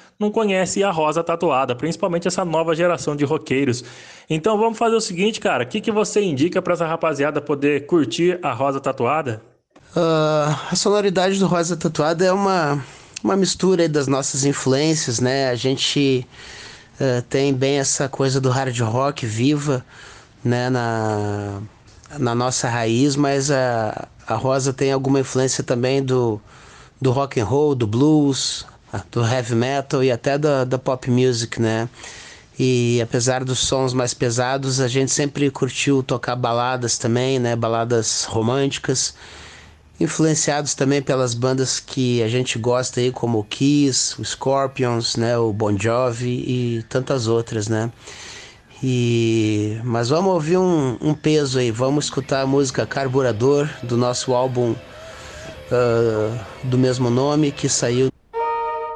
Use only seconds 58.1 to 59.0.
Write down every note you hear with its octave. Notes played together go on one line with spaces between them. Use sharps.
A#4 D#5